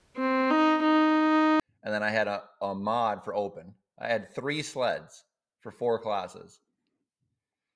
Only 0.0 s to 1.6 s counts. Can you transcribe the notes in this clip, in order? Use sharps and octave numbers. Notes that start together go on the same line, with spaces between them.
C4
D#4
D#4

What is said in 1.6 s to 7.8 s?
and then I had a, a mod for open. I had three sleds for four classes.